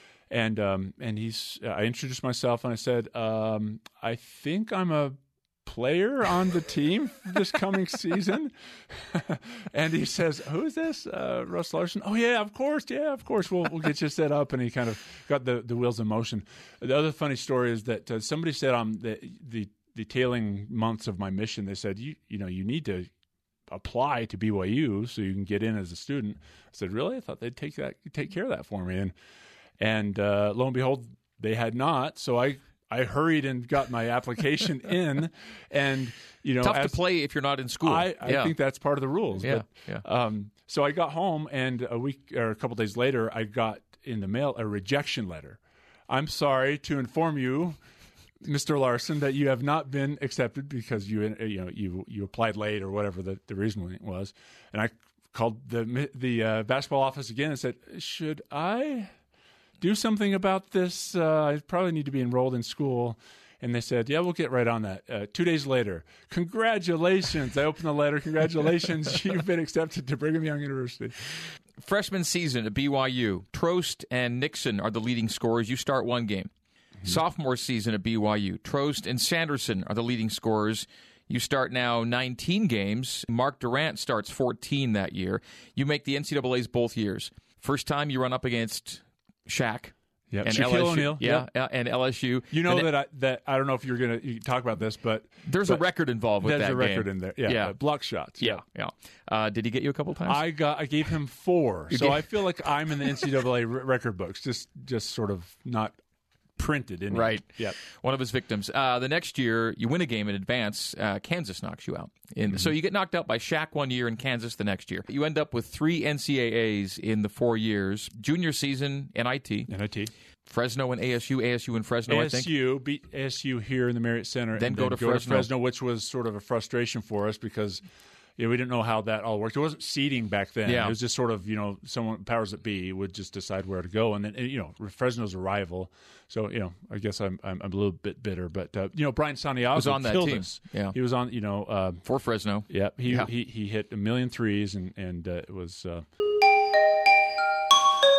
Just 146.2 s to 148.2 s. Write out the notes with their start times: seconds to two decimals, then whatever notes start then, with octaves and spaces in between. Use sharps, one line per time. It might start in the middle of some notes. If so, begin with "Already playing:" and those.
Already playing: G#4
146.42 G5
146.74 D#5
147.06 G5
147.38 F6
147.71 C#6
148.03 C#5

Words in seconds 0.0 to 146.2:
And um, and he's I introduced myself and I said, um, I think I'm a player on the team this coming season? and he says, "Who's this? Uh, Russ Larson? Oh yeah, of course, yeah, of course. We'll we'll get you set up." And he kind of got the, the wheels in motion. The other funny story is that uh, somebody said on the the detailing months of my mission, they said, "You you know you need to." apply to BYU so you can get in as a student. I said, "Really? I thought they'd take that take care of that for me." And and uh, lo and behold, they had not. So I I hurried and got my application in, and you know, tough as, to play if you're not in school. I, I yeah. think that's part of the rules. Yeah, but, yeah. Um, so I got home, and a week or a couple days later, I got in the mail a rejection letter. I'm sorry to inform you, Mr. Larson, that you have not been accepted because you you know you you applied late or whatever the, the reason was. And I called the the uh, basketball office again and said, "Should I do something about this. Uh, I probably need to be enrolled in school. And they said, "Yeah, we'll get right on that." Uh, two days later, congratulations! I opened the letter. Congratulations, you've been accepted to Brigham Young University. Freshman season at BYU, Trost and Nixon are the leading scorers. You start one game. Mm-hmm. Sophomore season at BYU, Trost and Sanderson are the leading scorers. You start now 19 games. Mark Durrant starts 14 that year. You make the NCAA's both years. First time you run up against Shaq, Yep. and Shaquille LSU, O'Neal. yeah, Yep. and LSU. You know And that I, that I don't know if you're gonna talk about this, but there's a record involved with There's that There's a record game. in there. Yeah, yeah, uh, block shots. yeah, yeah. Uh, did he get you a couple times? I got I gave him four, so I feel like I'm in the NCAA record books, just just sort of not printed in Right. Yep. One of his victims. Uh, the next year, you win a game in advance. Uh, Kansas knocks you out. In, So you get knocked out by Shaq one year and Kansas the next year. You end up with three NCAAs in the four years. Junior season, NIT. NIT. Fresno and ASU. ASU and Fresno, I think. ASU beat ASU here in the Marriott Center, Then and go to Fresno. which was sort of a frustration for us because you know, we didn't know how that all worked. It wasn't seeding back then. Yeah. It was just sort of you know someone powers that be would just decide where to go, and then you know Fresno's a rival, so you know I guess I'm I'm, I'm a little bit bitter, but uh, you know Brian Santiago Was on that team. us. Yeah. he was on you know. Uh, For Fresno. yeah, he, Yeah. he he hit a million threes, and and uh, it was uh,